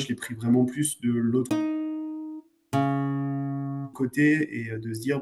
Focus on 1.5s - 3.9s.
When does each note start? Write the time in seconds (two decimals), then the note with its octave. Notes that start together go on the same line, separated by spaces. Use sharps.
1.51 D#4
2.73 C#3